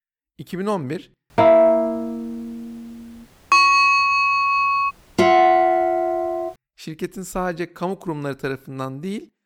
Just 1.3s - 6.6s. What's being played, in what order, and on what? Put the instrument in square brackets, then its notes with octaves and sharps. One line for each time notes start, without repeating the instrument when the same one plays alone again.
[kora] A#3 E4
[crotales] C#6
[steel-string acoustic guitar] F4 E5 F#5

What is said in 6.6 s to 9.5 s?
şirketin sadece kamu kurumları tarafından değil